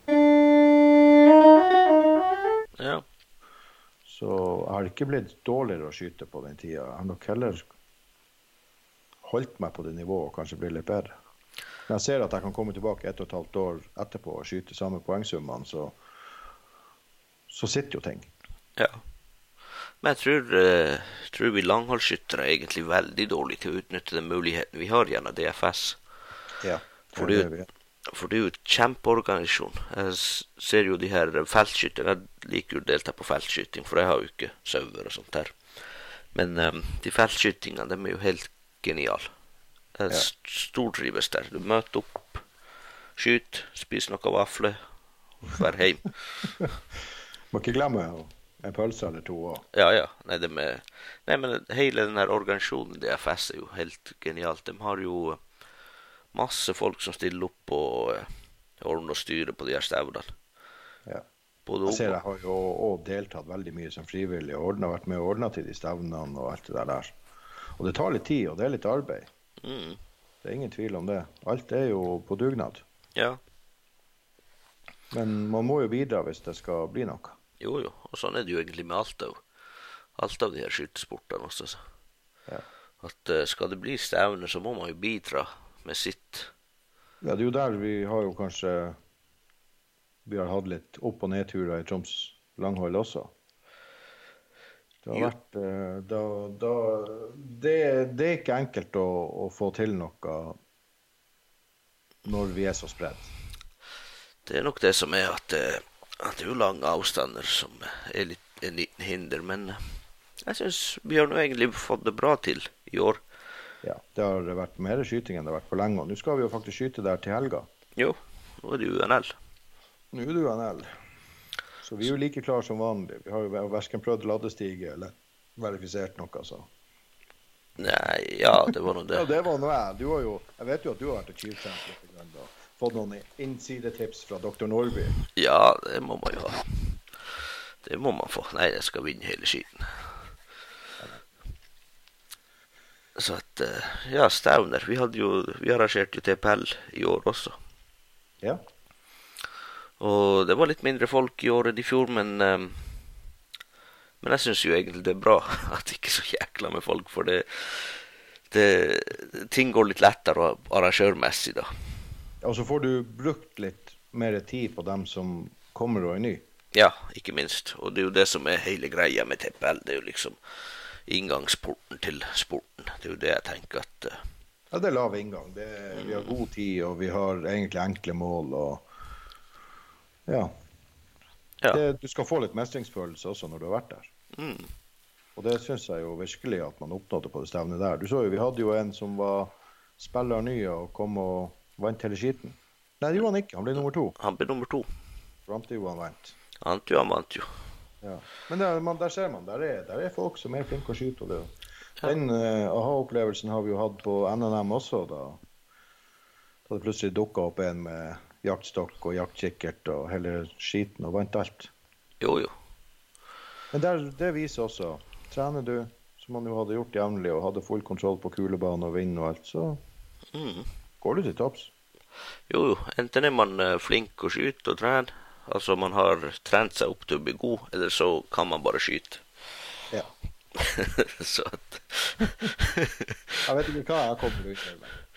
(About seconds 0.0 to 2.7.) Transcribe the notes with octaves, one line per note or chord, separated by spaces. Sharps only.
D4
D#4
D#4
F#4
F#4
D#4
D#4
F#4
G4
A4